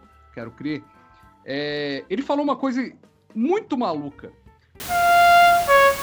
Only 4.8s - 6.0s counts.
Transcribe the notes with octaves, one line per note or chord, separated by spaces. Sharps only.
F5
C#5